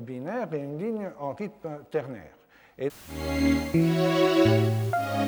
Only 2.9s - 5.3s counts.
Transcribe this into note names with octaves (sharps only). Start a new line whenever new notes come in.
D#2 C#4 C7
E3 E4 F#4 C#5
A2 G4
G#2 C#4 D#5 F5